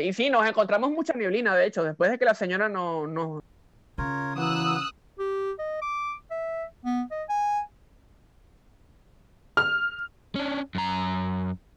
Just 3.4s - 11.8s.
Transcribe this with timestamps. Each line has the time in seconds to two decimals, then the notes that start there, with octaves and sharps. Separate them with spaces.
3.98 C#3 F4 A#4 C#5
4.37 E3 F#3 A#3 B3 D#6 E6 F#6
5.19 G4
5.59 D#5
5.82 D6
6.31 E5
6.85 B3
7.11 D#5
7.29 G#5
9.57 F6
10.36 C#4 D4
10.75 F#2 A#5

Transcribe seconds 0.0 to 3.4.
Y sí, nos encontramos mucha neblina, de hecho, después de que la señora no, no-